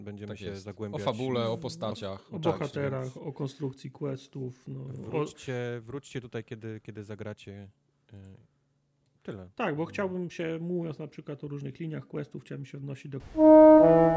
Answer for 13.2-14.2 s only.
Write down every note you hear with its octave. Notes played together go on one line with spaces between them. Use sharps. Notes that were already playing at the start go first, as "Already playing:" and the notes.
D#4
E3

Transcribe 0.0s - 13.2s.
Będziemy Tak się jest. zagłębiać. O fabule, o postaciach. O tak, bohaterach, więc- o konstrukcji questów. No, o, Wróćcie, wróćcie tutaj, kiedy, kiedy zagracie. Tyle. tak, bo chciałbym się, mówiąc na przykład o różnych liniach questów, chciałbym się odnosić do